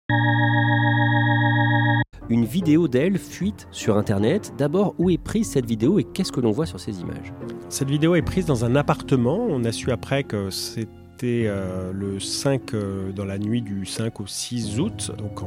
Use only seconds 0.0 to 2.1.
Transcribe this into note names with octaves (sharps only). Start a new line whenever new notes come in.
A#2 D4 G#5 A#5 G#6 A#6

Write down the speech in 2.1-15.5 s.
une vidéo d'elle fuite sur Internet. D'abord, où est prise cette vidéo et qu'est-ce que l'on voit sur ces images? Cette vidéo est prise dans un appartement. On a su après que c'était euh, le 5 euh, dans la nuit du 5 au 6 août, donc en